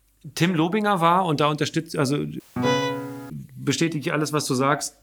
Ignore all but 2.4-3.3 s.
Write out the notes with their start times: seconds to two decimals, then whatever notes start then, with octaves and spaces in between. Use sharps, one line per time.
2.56 B2
2.63 C#3 B4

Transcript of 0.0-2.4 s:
Tim Lobinger war und da unterstützt, also